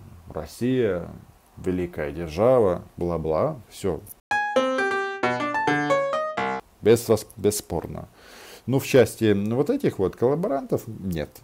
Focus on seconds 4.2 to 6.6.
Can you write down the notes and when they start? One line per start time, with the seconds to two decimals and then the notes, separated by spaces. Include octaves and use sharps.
4.31 G#5
4.56 C4
4.78 G4
4.91 G4
5.23 B2
5.40 D4
5.54 A5
5.67 D3
5.90 C#5
6.13 D#5
6.37 C2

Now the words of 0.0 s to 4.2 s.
Россия, великая держава, бла-бла, все,